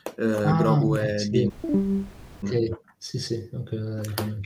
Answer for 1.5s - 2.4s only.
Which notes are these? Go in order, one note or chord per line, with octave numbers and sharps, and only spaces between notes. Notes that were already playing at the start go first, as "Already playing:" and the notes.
E4
D4
G3